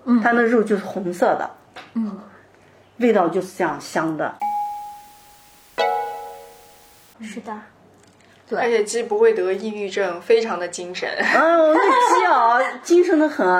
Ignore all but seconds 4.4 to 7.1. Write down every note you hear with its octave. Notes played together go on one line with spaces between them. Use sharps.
G#5
A#4 B4 C#5 E5 F#5 G#5